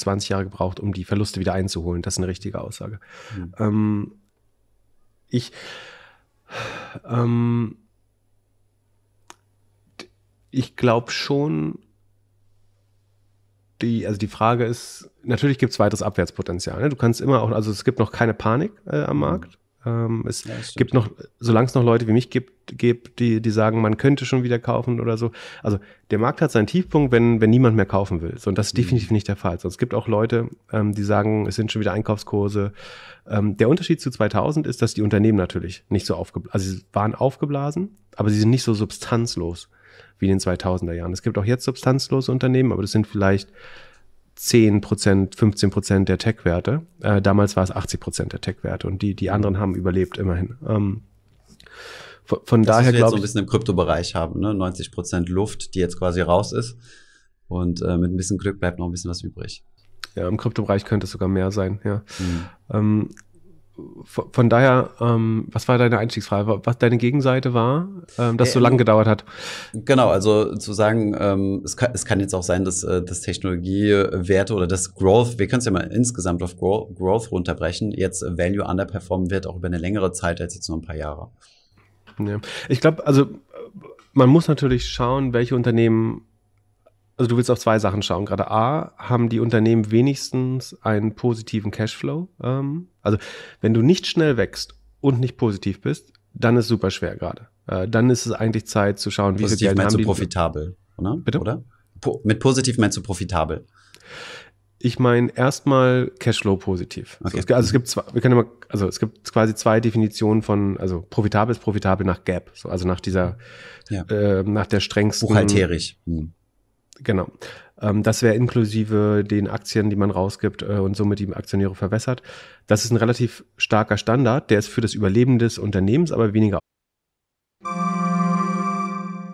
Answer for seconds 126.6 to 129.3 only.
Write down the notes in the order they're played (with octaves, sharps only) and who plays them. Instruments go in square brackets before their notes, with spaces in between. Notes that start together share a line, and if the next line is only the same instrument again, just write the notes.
[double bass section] F3 [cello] G3 [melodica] F4 C5 [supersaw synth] D6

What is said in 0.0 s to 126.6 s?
zwanzig Jahre gebraucht, um die Verluste wieder einzuholen. Das ist eine richtige Aussage. Mhm. Ähm, ich ähm, ich glaube schon, die, also die Frage ist, natürlich gibt es weiteres Abwärtspotenzial. Ne? Du kannst immer auch, also es gibt noch keine Panik äh, am. Markt. Ähm, es ja, gibt noch, solange es noch Leute wie mich gibt, gibt die, die sagen, man könnte schon wieder kaufen oder so. Also der Markt hat seinen Tiefpunkt, wenn, wenn niemand mehr kaufen will. So, und das ist mhm. definitiv nicht der Fall. So, es gibt auch Leute, ähm, die sagen, es sind schon wieder Einkaufskurse. Ähm, der Unterschied zu 2000 ist, dass die Unternehmen natürlich nicht so aufgeblasen, also sie waren aufgeblasen, aber sie sind nicht so substanzlos wie in den 2000er Jahren. Es gibt auch jetzt substanzlose Unternehmen, aber das sind vielleicht 10 Prozent, 15 Prozent der Tech-Werte. Äh, damals war es 80 Prozent der Tech-Werte und die, die anderen haben überlebt immerhin. Ähm, von, von das daher glaube ich. so ein bisschen im Kryptobereich haben, ne? 90 Prozent Luft, die jetzt quasi raus ist. Und äh, mit ein bisschen Glück bleibt noch ein bisschen was übrig. Ja, im Kryptobereich könnte es sogar mehr sein, ja. Mhm. Ähm, von daher, ähm, was war deine Einstiegsfrage? Was deine Gegenseite war, ähm, das so lange gedauert hat? Genau, also zu sagen, ähm, es, kann, es kann jetzt auch sein, dass, äh, dass Technologiewerte oder das Growth, wir können es ja mal insgesamt auf Growth, Growth runterbrechen, jetzt Value underperformen wird, auch über eine längere Zeit als jetzt nur ein paar Jahre. Ja. Ich glaube, also man muss natürlich schauen, welche Unternehmen also du willst auf zwei Sachen schauen. Gerade A, haben die Unternehmen wenigstens einen positiven Cashflow. Ähm, also wenn du nicht schnell wächst und nicht positiv bist, dann ist super schwer gerade. Äh, dann ist es eigentlich Zeit zu schauen, wie positiv viel Geld meinst haben du profitabel, oder? Bitte? Oder? Po mit positiv meinst du profitabel? Ich meine erstmal Cashflow positiv. Okay. Also, es gibt zwei, wir können immer, also es gibt quasi zwei Definitionen von, also profitabel ist profitabel nach Gap, so, also nach dieser, ja. äh, nach der strengsten. Buchhalterisch. Hm. Genau. Ähm, das wäre inklusive den Aktien, die man rausgibt äh, und somit die Aktionäre verwässert. Das ist ein relativ starker Standard, der ist für das Überleben des Unternehmens aber weniger